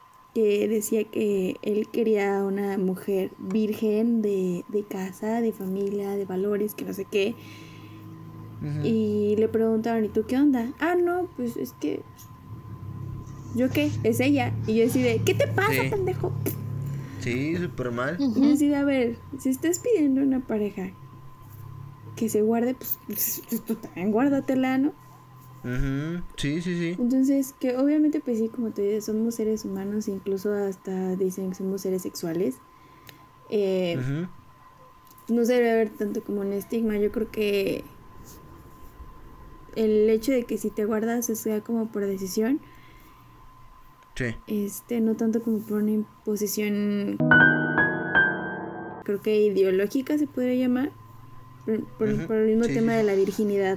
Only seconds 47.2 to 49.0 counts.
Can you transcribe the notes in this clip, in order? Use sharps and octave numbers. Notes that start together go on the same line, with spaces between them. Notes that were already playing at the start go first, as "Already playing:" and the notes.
Already playing: D#3 B3 D#4
F#6
G6
G#6
G6